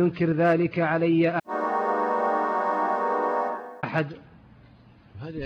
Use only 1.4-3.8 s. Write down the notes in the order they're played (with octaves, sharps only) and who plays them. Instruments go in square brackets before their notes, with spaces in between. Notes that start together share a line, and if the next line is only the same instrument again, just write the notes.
[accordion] G3 G#3 A#3 B3 D#4 F#4